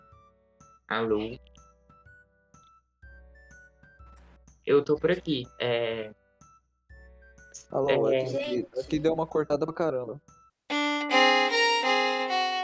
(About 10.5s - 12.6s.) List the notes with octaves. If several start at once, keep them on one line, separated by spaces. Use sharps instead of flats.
D4
C4 G#4
A#4 A#5
C4 G#4
F#4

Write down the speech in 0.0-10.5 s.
Alô? Eu tô por aqui. É, Alô, É. aqui, Gente. aqui deu uma cortada pra caramba.